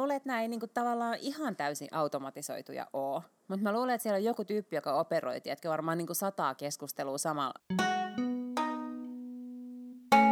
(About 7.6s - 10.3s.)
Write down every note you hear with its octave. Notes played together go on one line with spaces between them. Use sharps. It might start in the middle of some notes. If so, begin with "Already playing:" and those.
F#3
G#3 F#4
B3
D#4
A3 C#4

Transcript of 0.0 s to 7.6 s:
luulen, että nämä ei niinku tavallaan ihan täysin automatisoituja ole. Mutta mä luulen, että siellä on joku tyyppi, joka operoi, että varmaan niin kuin sataa keskustelua sama,